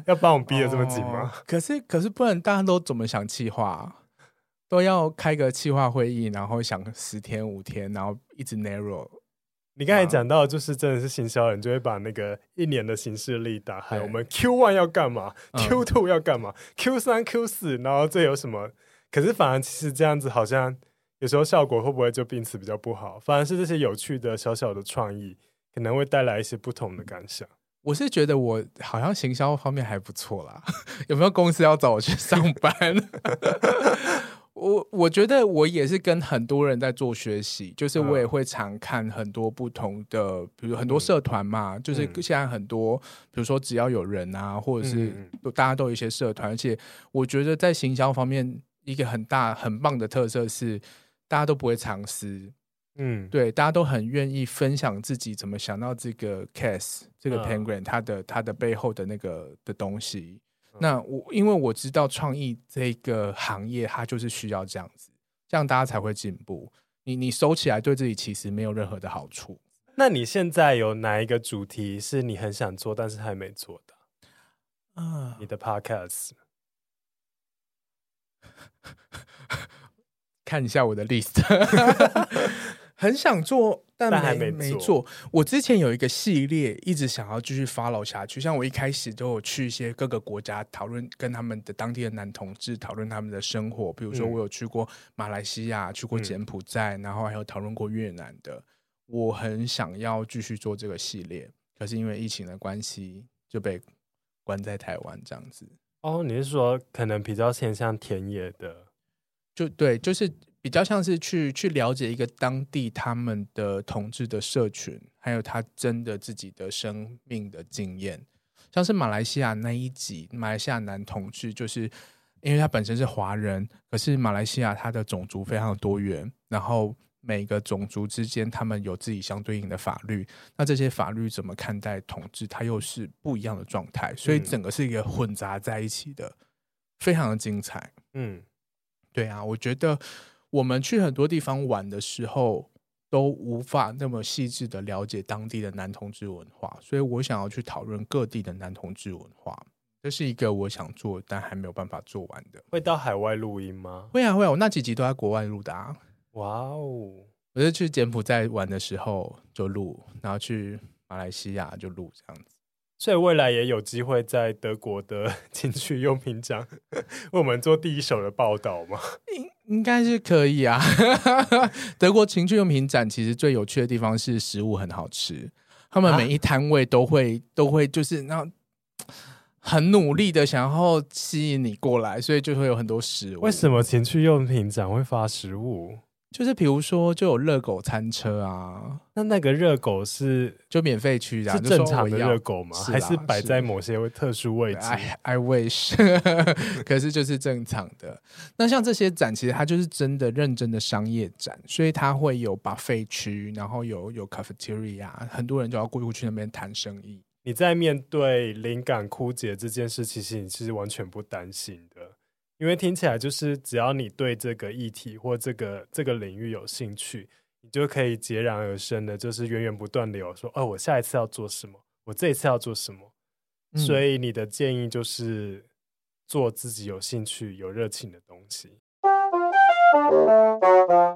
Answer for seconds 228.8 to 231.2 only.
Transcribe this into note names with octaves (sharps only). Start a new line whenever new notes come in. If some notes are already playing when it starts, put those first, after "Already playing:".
G4
F4
G5
F5
D4
D#2
A3
F#3
F3